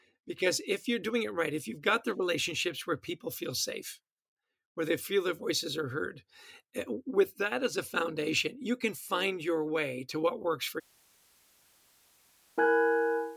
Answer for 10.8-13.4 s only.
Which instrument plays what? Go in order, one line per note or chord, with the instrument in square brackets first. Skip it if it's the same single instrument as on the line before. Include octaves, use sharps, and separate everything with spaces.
[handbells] E4 A#4 G#5 F#6 G#6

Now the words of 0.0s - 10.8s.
Because if you're doing it right if you've got the relationships where people feel safe where they feel their voices are heard. Eh, with that as a foundation, you can find your way to what works for